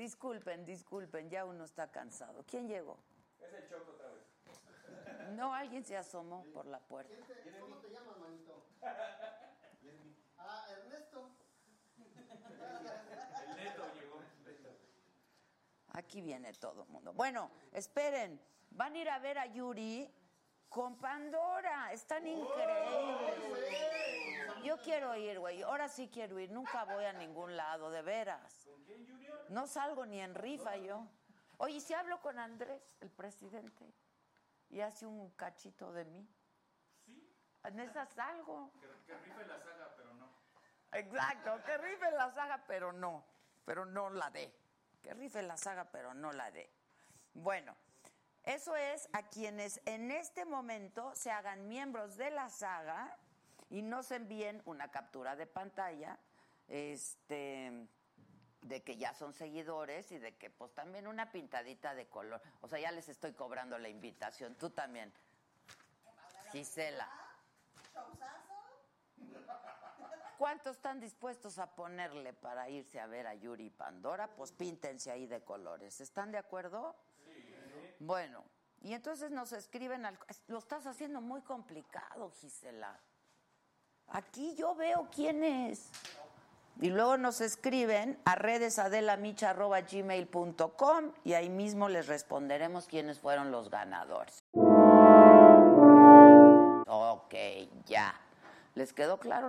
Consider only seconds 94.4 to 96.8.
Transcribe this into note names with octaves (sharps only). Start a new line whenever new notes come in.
G#2 B2 A3 E4 F4
A#2 C#3 D4